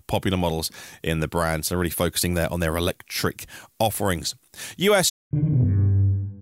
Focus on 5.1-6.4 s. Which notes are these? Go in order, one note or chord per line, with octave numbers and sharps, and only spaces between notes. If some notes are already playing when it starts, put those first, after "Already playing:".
D3
D#3
B2
G2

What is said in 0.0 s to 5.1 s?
popular models in the brand, so really focusing there on their electric offerings. US